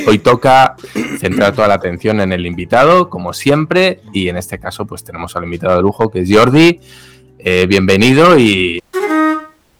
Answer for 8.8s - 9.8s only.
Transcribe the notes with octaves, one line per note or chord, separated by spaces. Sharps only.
F#4
G#4
D#4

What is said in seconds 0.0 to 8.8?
hoy toca centrar toda la atención en el invitado, como siempre. Y en este caso, pues tenemos al invitado de lujo, que es Jordi. Eh, bienvenido. Y